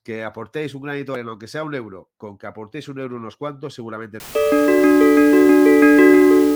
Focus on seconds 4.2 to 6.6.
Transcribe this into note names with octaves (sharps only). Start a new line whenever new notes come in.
A4 D5
D4
F#4
D4
A4
D4
F#4
D4
A4
D4
F#4
D4
A4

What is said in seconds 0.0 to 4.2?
que aportéis un granito, en aunque sea un euro, con que aportéis un euro unos cuantos, seguramente